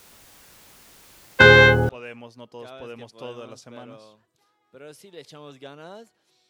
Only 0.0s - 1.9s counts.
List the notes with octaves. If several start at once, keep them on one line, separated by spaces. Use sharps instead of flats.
D#1 G#4 C5 F#6